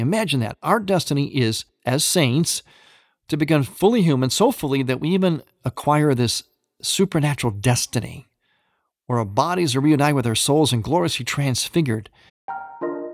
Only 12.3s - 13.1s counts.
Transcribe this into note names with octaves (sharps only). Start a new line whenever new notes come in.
G5 A#5 F6
D4 F4 A#4 D#5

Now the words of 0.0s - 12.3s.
Imagine that. Our destiny is, as saints, to become fully human, so fully that we even acquire this supernatural destiny, where our bodies are reunited with our souls and gloriously transfigured